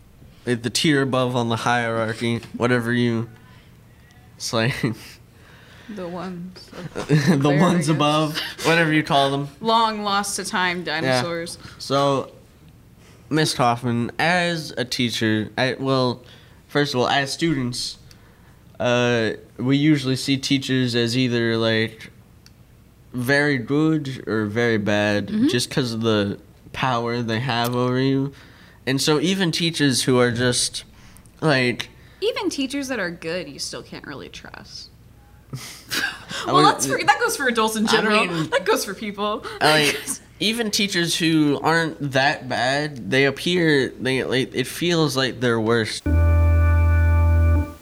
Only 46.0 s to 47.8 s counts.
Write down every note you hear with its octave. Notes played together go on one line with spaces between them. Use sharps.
E2 D4